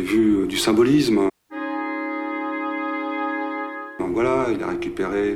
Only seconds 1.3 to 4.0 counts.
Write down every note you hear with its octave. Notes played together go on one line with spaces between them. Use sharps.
C#4 D#4 F4 G#4